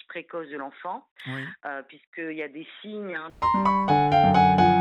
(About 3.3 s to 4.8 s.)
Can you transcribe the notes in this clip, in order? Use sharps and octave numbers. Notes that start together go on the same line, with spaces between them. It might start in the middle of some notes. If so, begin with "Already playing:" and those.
A#5 C6
G3
B5 C#6
D3 F#5 G#5
F5 G5
F#2
F#5 G#5
F3 F#5 G#5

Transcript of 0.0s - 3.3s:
précoce de l'enfant, euh, puisqu'il y a des signes hein,